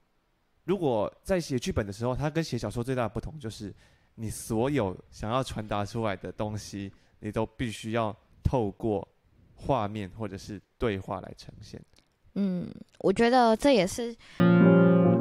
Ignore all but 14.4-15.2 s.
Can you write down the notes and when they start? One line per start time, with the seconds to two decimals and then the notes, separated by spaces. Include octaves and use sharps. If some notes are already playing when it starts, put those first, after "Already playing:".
Already playing: A#2 F3 C#4
14.61 G3 C#4
15.05 A#2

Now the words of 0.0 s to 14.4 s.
如果在写剧本的时候，它跟写小说最大的不同就是，你所有想要传达出来的东西，你都必须要透过画面或者是对话来呈现。嗯，我觉得这也是，